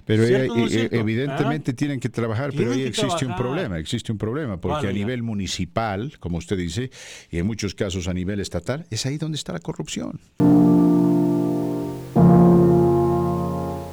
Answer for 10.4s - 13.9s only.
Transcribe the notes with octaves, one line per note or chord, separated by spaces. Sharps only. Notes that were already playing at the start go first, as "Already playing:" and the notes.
Already playing: C3 F3 A#3 D4 F4
F2 C#3 F3 A#3